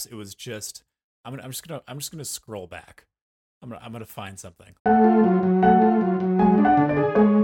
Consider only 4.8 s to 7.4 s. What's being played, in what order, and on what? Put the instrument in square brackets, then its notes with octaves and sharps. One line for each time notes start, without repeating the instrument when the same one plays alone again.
[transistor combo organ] A3 [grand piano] F#5
[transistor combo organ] F4
F#3
F#3
[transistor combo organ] A3 [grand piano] F#5
[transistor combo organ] F4
F#3
F#3
[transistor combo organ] G#3 [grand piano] G#5
[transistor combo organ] D4
[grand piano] F#5
[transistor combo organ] D3
[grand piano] D5
[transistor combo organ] G#4
[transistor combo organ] G#3 [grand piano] C#5